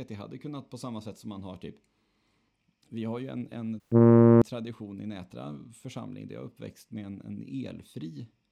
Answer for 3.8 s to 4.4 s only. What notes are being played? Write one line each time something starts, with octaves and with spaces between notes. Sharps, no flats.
A#2